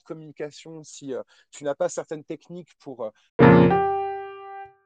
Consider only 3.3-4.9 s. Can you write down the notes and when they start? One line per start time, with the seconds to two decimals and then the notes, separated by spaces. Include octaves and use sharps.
3.39 F2 A#2 C#3 A#3
3.70 G4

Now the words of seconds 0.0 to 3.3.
de communication, si euh, tu n'as pas certaines techniques pour euh,